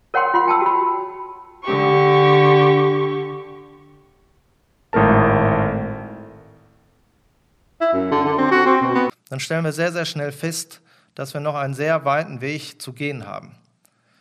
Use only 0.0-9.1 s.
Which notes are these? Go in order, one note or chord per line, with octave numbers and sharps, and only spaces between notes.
A#4 C#5 F#5 G5 C6
F4 F#5 C6
G5 A5 E6
F#4 B5
D3 G4 C#6
G#1 A2 A3 A#4 A5
E4
F#2
D3
D3
C4
F#4
C4
B2
B3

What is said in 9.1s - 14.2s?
dann stellen wir sehr, sehr schnell fest, dass wir noch einen sehr weiten Weg zu gehen haben.